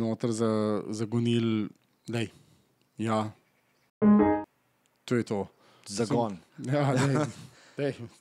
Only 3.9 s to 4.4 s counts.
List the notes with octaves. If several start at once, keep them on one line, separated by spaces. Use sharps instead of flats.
G#3
D#4 G#4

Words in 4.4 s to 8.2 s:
to je to. Zagon. Ja, dej, dej.